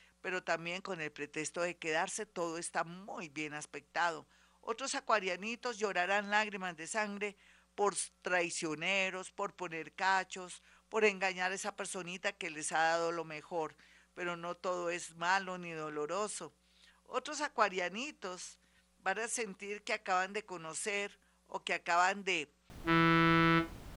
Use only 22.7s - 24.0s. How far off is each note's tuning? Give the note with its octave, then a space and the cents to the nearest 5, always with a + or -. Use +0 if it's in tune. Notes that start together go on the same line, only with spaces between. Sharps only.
E3 +5